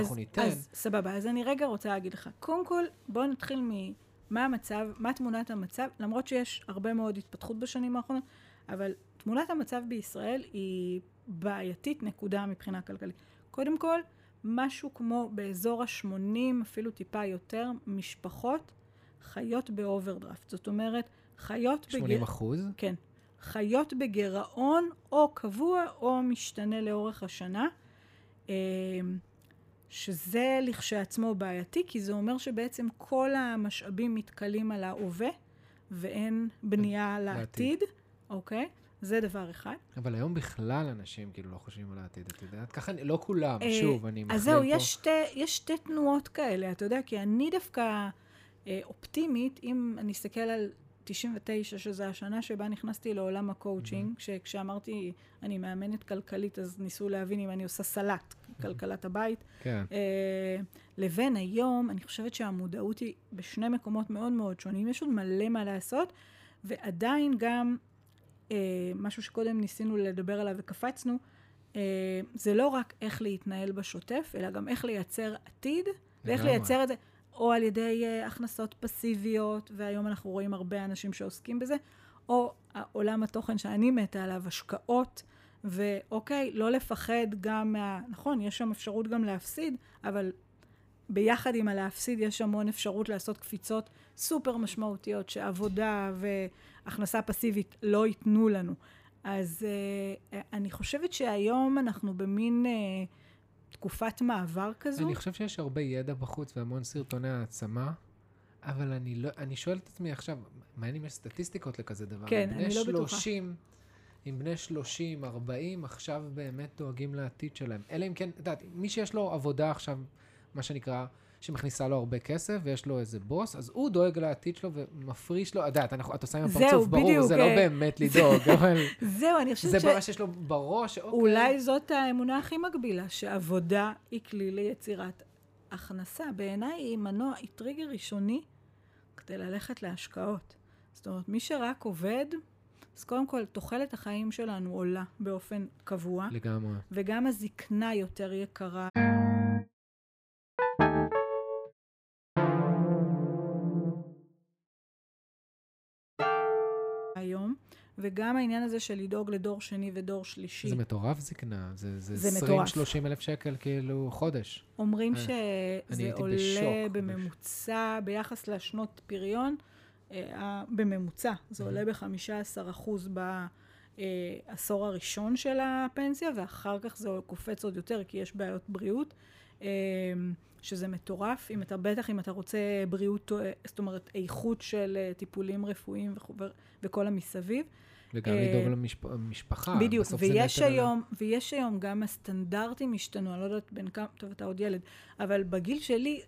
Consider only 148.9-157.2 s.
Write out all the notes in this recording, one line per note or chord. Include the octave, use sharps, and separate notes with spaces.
G#2 A#3
B4 A5
D#2 A3 D#4 G4 A4 G#5
A4 C#5
D3 E3 F3
A4 E5 F5 G5 D6 G6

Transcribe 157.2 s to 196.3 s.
היום, וגם העניין הזה של לדאוג לדור שני ודור שלישי. זה מטורף זקנה, זה, זה, זה 20-30 מטורף. אלף שקל כאילו חודש. אומרים אה, שזה עולה בשוק. בממוצע, ביחס לשנות פריון, אה, בממוצע, זה עולה ב-15% בעשור הראשון של הפנסיה, ואחר כך זה קופץ עוד יותר, כי יש בעיות בריאות, אה, שזה מטורף. אם אתה, בטח אם אתה רוצה בריאות, אה, זאת אומרת, איכות של אה, טיפולים רפואיים וכל המסביב. וגם אה, לדאוג למשפחה. בדיוק, בסוף זה ויש היום, ויש היום גם הסטנדרטים השתנו, אני לא יודעת בין כמה, טוב, אתה עוד ילד, אבל בגיל שלי